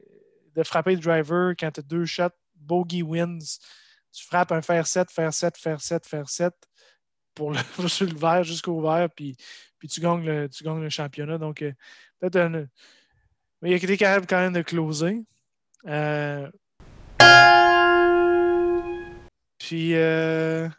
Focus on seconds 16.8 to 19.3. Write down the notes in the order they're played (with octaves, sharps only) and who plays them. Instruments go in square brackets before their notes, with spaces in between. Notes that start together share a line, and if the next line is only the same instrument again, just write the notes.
[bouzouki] F4 [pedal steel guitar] G#5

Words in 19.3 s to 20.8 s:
puis,